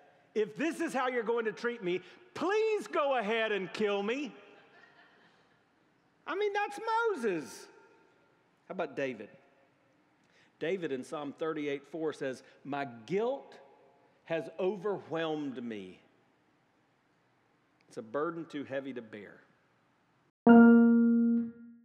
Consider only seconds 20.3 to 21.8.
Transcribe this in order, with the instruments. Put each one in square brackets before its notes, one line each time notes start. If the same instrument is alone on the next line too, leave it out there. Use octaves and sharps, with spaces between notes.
[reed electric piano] A#3 F6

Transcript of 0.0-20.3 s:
If this is how you're going to treat me, please go ahead and kill me. I mean, that's Moses. How about David? David in Psalm 38 4 says, My guilt has overwhelmed me. It's a burden too heavy to bear.